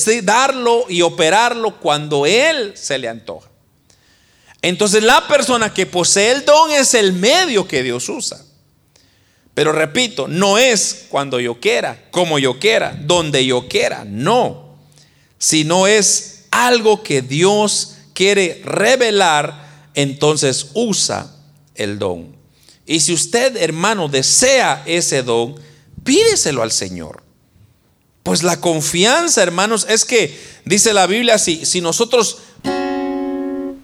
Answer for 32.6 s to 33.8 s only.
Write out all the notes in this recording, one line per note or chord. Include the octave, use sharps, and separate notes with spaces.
C4 C#4 F#4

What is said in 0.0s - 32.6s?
darlo y operarlo cuando Él se le antoja. Entonces la persona que posee el don es el medio que Dios usa. Pero repito, no es cuando yo quiera, como yo quiera, donde yo quiera, no. Sino es algo que Dios quiere revelar, entonces usa el don. Y si usted, hermano, desea ese don, pídeselo al Señor. Pues la confianza, hermanos, es que dice la Biblia, si, si nosotros